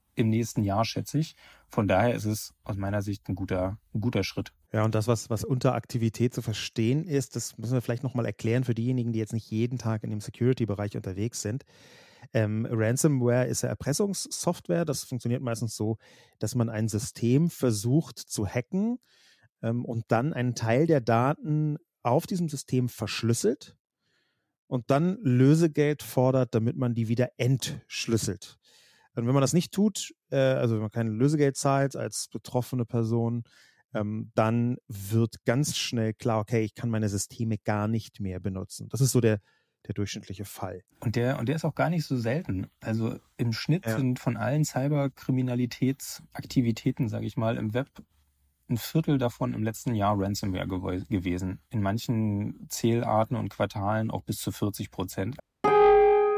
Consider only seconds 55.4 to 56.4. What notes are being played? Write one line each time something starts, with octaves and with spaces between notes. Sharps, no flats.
G#4 G5